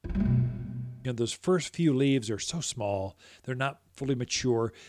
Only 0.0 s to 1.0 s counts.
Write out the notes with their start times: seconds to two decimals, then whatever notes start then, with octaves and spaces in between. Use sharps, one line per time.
0.04 E4
0.09 F4
0.15 G3
0.20 A3
0.25 B2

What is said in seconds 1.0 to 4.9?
You know, those first few leaves are so small, they're not fully mature.